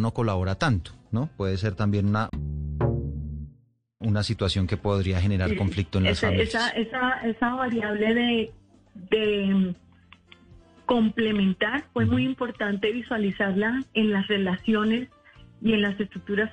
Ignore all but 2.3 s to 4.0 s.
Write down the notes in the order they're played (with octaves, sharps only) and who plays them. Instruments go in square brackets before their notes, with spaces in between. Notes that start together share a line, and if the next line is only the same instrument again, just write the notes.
[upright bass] D2
[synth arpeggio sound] A#2 C#3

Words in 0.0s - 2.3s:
no colabora tanto, ¿no? Puede ser también una,